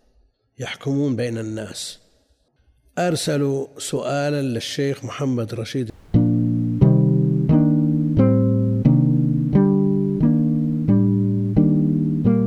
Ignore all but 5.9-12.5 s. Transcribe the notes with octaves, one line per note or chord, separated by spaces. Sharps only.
A#2 F3 A#3 D4
C3 D#3 G3
D#3 G3 A#3 D4
A2 G3 C4
C3 D#3 A#3 D4
D3 G3 D4
D#3 A#3 D4
A2 G3 D4
D#3 G3 A#3 D4
A#2 G3 A#3